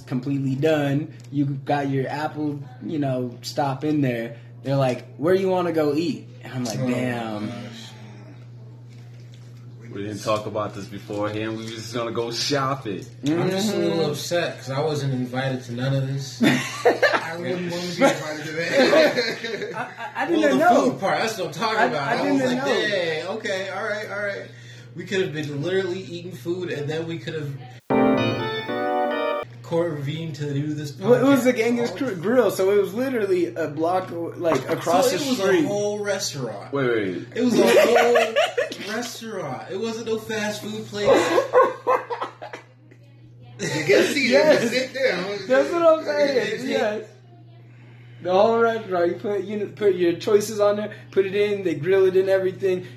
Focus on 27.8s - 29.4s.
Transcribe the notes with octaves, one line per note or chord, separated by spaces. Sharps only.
C3 A3 C4 D4 G4 A#4
A#2 F4 D#6 F#6
A4 A6
B3 D4 F#4
A#4 D5 D#5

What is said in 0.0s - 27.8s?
completely done. You got your Apple, you know, stop in there. They're like, where you want to go eat? And I'm like, oh, damn. We didn't talk about this beforehand. We was just gonna go shopping. I'm just a Mm-hmm. little upset because I wasn't invited to none of this. I wouldn't want to be invited to that. I, I well, didn't the know. food part, that's what I'm talking I- about. I I, was didn't like, know. hey, okay, all right, all right. We could have been literally eating food and then we could have